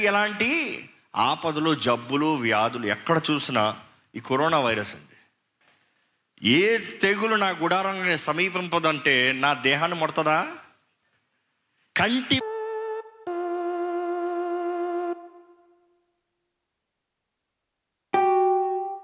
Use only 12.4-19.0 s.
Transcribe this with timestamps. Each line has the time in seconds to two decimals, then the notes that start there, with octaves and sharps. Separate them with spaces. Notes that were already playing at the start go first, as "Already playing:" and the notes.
12.41 A4
13.27 F4
18.14 F#4 G4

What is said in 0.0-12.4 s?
ఎలాంటి ఆపదలు జబ్బులు వ్యాధులు ఎక్కడ చూసినా ఈ కరోనా వైరస్ ఉంది. ఏ తెగులు నా గుడారాన్ని సమీపింపదంటే నా దేహాన్ని ముడతదా? కంటి